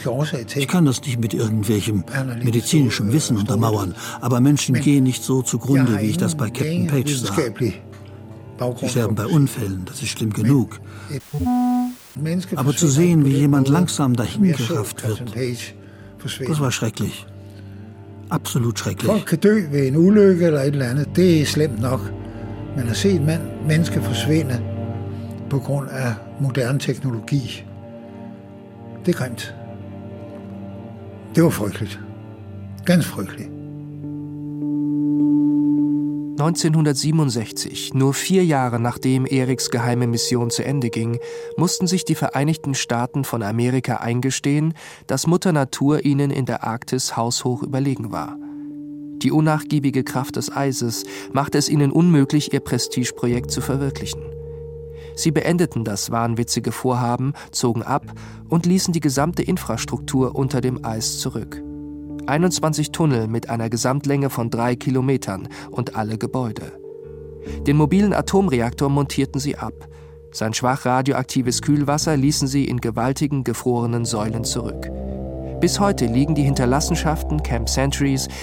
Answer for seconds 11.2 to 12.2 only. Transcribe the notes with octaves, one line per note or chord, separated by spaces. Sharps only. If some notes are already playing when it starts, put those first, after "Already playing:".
D3
F2
B3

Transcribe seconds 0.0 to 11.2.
Ich kann das nicht mit irgendwelchem medizinischem Wissen untermauern, aber Menschen gehen nicht so zugrunde, wie ich das bei Captain Page sah. Sie sterben bei Unfällen, das ist schlimm genug.